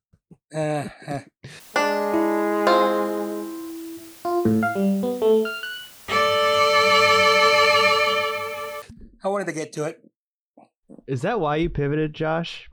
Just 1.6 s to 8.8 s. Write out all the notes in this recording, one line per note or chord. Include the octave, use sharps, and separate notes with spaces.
G#3 D4
E4
C4 F4
F4
A2
F5
G3
B3
A3
F6
F#6
A4 D5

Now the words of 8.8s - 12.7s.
I wanted to get to it. Is that why you pivoted, Josh?